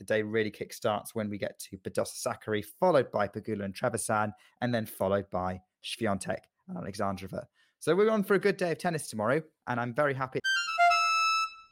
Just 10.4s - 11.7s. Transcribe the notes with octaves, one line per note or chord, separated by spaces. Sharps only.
G6
F6
E6
F5
E6